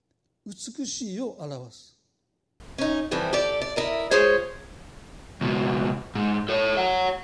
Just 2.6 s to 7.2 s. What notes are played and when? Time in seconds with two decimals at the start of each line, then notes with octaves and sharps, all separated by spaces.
2.78 C#4 D#4
3.11 F2 E3 G3 C4
3.33 G4 A4 D5
3.61 D5
3.76 E4 A#4 D#5
4.11 G#3 F4 G#4 C5 C#5
5.41 C#2 B2
6.15 G#2
6.49 A4 C#5
6.77 C#5 F#5